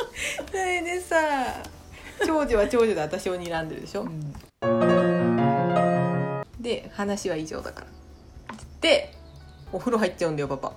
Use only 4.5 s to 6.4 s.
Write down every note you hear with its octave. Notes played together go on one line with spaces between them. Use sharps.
A#2 C#5
F3 D#5
C#5
F3 D#5
A#2
C#3 F5
F3
F5
F3 D#5
C#3
C#3